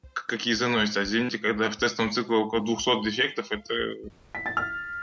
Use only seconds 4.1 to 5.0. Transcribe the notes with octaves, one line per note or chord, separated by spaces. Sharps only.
B6
A6
F6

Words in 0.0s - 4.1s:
какие заносятся. А извините, когда в тестовом цикле около 200 дефектов, это